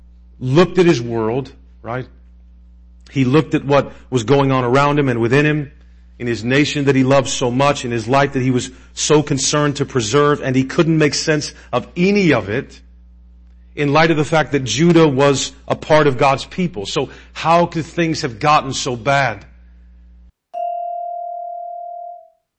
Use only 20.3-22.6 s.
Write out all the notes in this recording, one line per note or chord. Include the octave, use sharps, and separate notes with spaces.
E5 F5